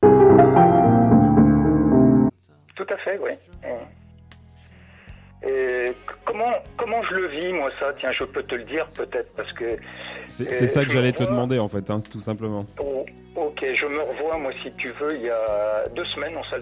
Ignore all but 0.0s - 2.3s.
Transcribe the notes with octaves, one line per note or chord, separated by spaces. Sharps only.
C2 G#4
G4
C2
F5
F3 G5
A#2
D2
D2
D#3
C3